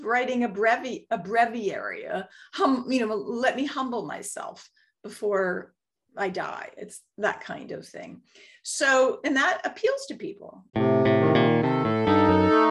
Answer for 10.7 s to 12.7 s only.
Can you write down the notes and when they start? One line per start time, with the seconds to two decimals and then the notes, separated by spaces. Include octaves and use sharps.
10.76 A2 C3
11.05 A2
11.20 D#3
11.35 A#2
11.63 C3 A4
11.85 A2
12.07 G2 D#4
12.29 F#2
12.50 A3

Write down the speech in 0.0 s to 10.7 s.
writing a brevi a breviary, a hum, you know, let me humble myself before I die. It's that kind of thing. So, and that appeals to people,